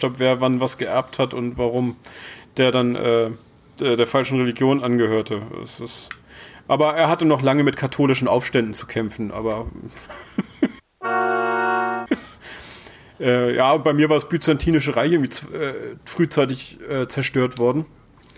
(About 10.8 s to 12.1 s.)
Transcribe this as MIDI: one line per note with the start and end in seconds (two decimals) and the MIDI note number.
11.04 12.02 46
11.04 12.02 58
11.04 12.02 66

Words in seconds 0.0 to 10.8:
habe, wer wann was geerbt hat und warum der dann äh, der, der, falschen Religion angehörte. Ist, aber er hatte noch lange mit katholischen Aufständen zu kämpfen. Aber